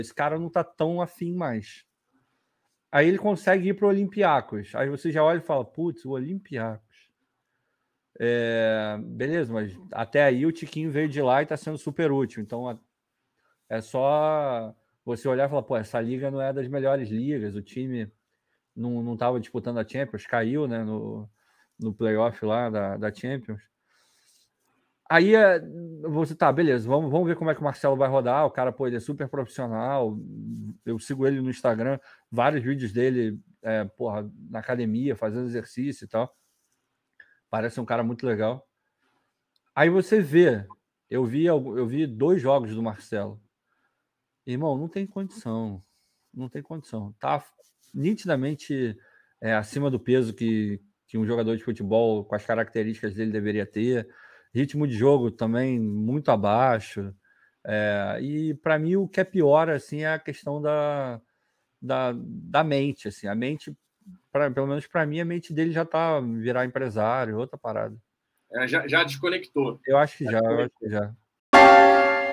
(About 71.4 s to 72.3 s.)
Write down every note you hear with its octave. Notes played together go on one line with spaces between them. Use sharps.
C#4 G4 C#5 F5 A5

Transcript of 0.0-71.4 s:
esse cara não está tão afim mais. Aí ele consegue ir para o Olympiacos. Aí você já olha e fala, putz, o Olympiacos. É, beleza, mas até aí o Tiquinho veio de lá e está sendo super útil. Então é só você olhar e falar, pô, essa liga não é das melhores ligas, o time não estava disputando a Champions, caiu né, no, no playoff lá da, da Champions. Aí é, você tá, beleza, vamos, vamos ver como é que o Marcelo vai rodar. O cara, pô, ele é super profissional. Eu sigo ele no Instagram, vários vídeos dele, é, porra, na academia, fazendo exercício e tal. Parece um cara muito legal. Aí você vê, eu vi, eu vi dois jogos do Marcelo. Irmão, não tem condição. Não tem condição. Tá nitidamente é, acima do peso que, que um jogador de futebol com as características dele deveria ter ritmo de jogo também muito abaixo. É, e para mim o que é pior assim é a questão da, da, da mente. Assim, a mente, pra, pelo menos para mim, a mente dele já está virar empresário, outra parada. É, já, já desconectou. Eu acho que já, já acho que já.